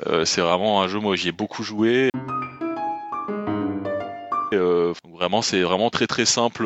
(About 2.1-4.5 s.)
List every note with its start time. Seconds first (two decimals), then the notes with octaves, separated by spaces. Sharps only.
2.14 C3
2.28 D#6
2.42 D7
2.61 E4
2.76 G#5
3.12 D6
3.28 G#3
3.47 G#2
3.61 G2
3.85 D5
4.00 F5
4.32 D6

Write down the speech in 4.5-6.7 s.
Euh, vraiment c'est vraiment très très simple.